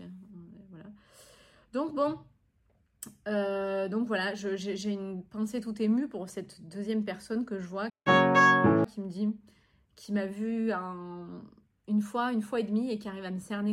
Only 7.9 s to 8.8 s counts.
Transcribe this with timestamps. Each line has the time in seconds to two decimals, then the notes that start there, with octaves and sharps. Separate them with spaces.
8.06 C#3 F#3 A#3 C#5
8.35 C#5
8.64 A2 E3 A3 C#4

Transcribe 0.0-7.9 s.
Hein. Voilà. Donc bon, euh, donc voilà, j'ai une pensée tout émue pour cette deuxième personne que je vois